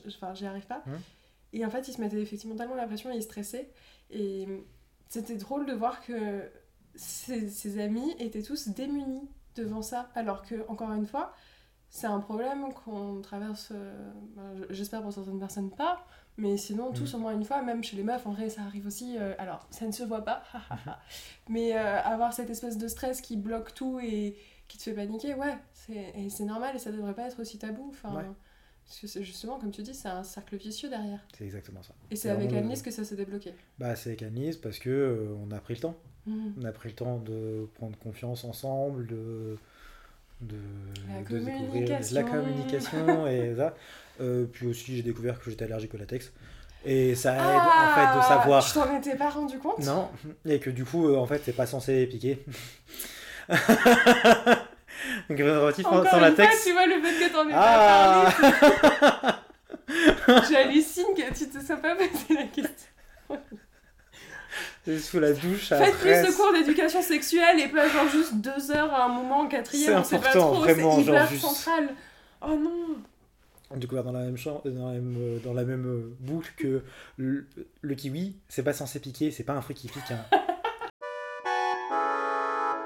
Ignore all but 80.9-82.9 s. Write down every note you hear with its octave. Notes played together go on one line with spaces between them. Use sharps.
B4 D5
F#4 B4 G#5 A5 B5 C#6
C#4 E4 G#4 A4 B4